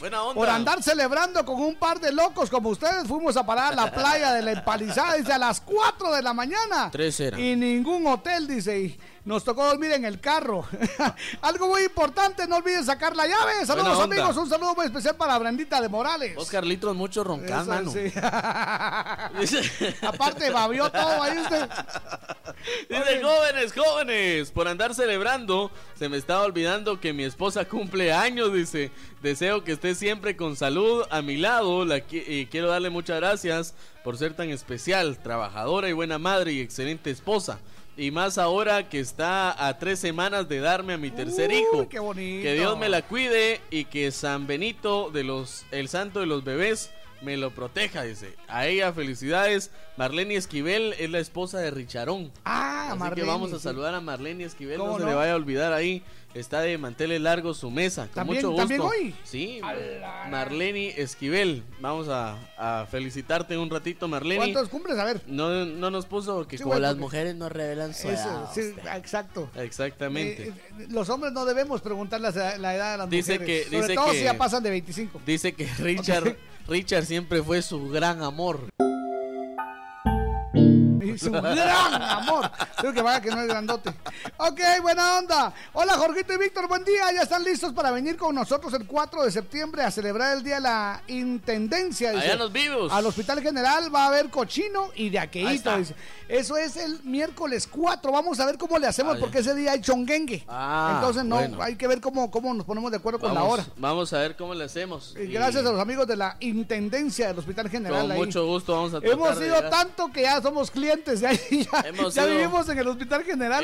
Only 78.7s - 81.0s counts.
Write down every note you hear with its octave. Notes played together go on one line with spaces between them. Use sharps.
C4 G4 E5 F5
G5 A5 D#6 F#6
A#1 D#2 A3 G5 A5
A2 D3 A3 A#3 D4 E4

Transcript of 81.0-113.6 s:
Y su gran amor. Creo que vaya que no es grandote. Ok, buena onda. Hola, Jorgito y Víctor, buen día. Ya están listos para venir con nosotros el 4 de septiembre a celebrar el Día de la Intendencia. dice. Allá Los Vivos. Al Hospital General va a haber cochino y de aqueíto. Eso es el miércoles 4. Vamos a ver cómo le hacemos porque ese día hay chonguengue. Ah, Entonces, no, bueno. hay que ver cómo, cómo nos ponemos de acuerdo con la hora. Vamos, a ver cómo le hacemos. Y gracias a los amigos de la Intendencia del Hospital General. Con ahí. mucho gusto vamos a Hemos ido llegar. tanto que ya somos clientes de ahí. Ya, Hemos ya ido- vivimos en el Hospital General.